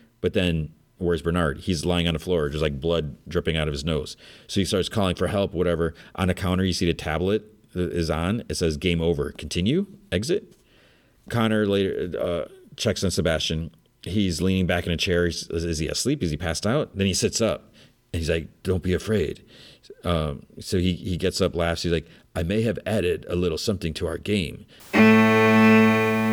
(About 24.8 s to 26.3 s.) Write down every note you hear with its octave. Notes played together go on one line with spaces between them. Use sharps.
A2 A3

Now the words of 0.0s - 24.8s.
But then where's Bernard? He's lying on the floor, just like blood dripping out of his nose. So he starts calling for help, whatever. On a counter, you see the tablet is on. It says "Game over." Continue. Exit. Connor later uh, checks on Sebastian. He's leaning back in a chair. He's, is he asleep? Is he passed out? Then he sits up. And he's like, "Don't be afraid." Um, so he, he gets up, laughs. He's like, I may have added a little something to our game.